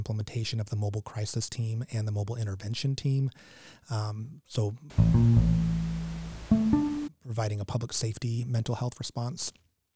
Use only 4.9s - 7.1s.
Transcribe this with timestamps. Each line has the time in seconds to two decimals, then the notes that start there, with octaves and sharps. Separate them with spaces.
4.98 A1
5.14 A#2
5.37 A1
6.51 A3
6.73 D4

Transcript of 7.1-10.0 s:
providing a public safety mental health response.